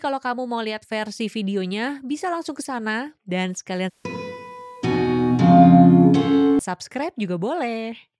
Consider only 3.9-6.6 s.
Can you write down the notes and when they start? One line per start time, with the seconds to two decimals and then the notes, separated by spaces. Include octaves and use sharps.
4.05 B4
4.83 E2 B2 D#4 F#4 G#5
5.39 F2 C#3 F3 G#3 F4
6.14 C#4 A4 C5 F#5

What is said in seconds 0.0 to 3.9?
kalau kamu mau lihat versi videonya, bisa langsung ke sana dan sekalian